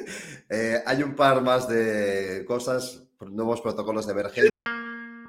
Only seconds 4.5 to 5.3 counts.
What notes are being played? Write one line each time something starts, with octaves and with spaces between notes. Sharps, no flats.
A#3